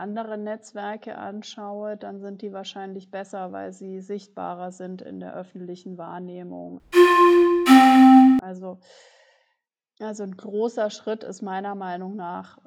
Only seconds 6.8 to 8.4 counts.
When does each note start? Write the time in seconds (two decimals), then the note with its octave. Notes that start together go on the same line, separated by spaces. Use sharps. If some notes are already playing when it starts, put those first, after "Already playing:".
6.94 F4
7.67 C4